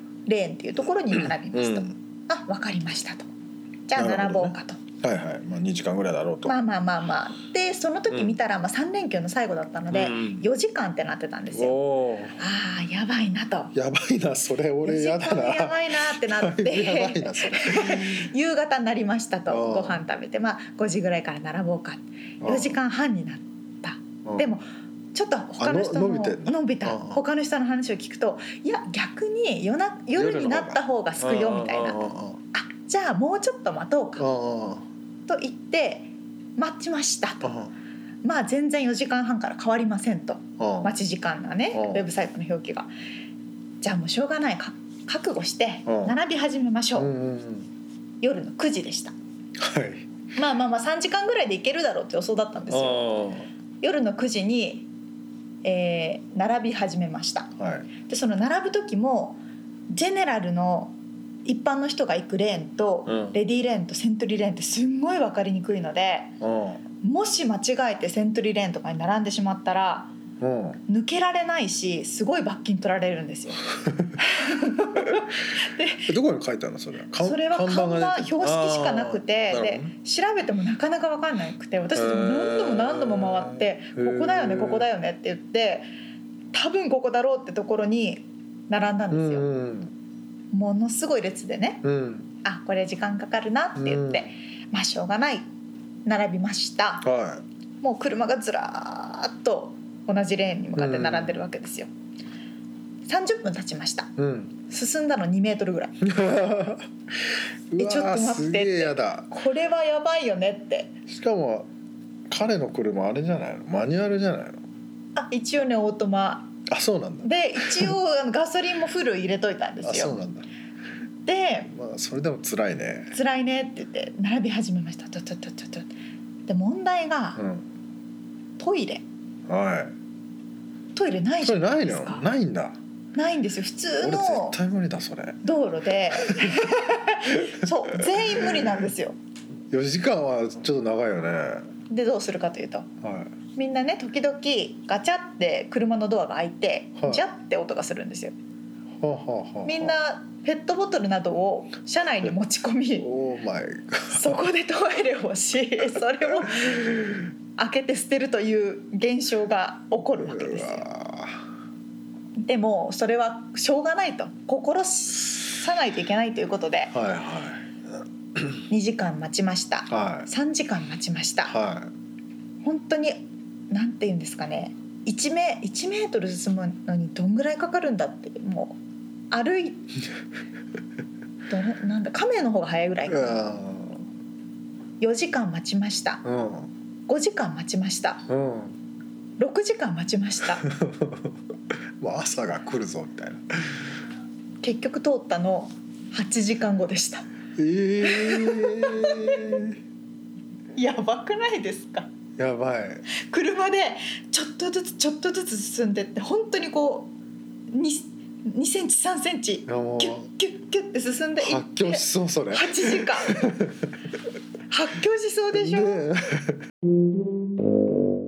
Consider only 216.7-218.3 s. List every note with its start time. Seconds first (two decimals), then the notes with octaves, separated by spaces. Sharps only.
216.83 F3
217.14 G3
217.58 G#1
217.89 G1